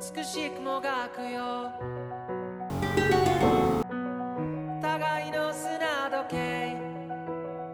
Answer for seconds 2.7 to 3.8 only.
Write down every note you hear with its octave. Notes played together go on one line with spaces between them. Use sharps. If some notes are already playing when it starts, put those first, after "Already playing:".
Already playing: F#1 F#2 C#3
G4
G4
F#4
F4
E2 C#3 E3 A3 C4 F#4